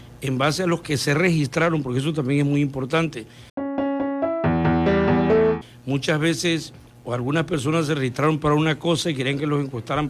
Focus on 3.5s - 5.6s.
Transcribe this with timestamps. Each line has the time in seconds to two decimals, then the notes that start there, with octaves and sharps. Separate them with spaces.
3.57 C#4
3.78 C#4
4.00 C#4
4.22 E4
4.44 E2
4.65 E2
4.86 G3
5.08 E2
5.30 A3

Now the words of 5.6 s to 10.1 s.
Muchas veces o algunas personas se registraron para una cosa y querían que los encuestaran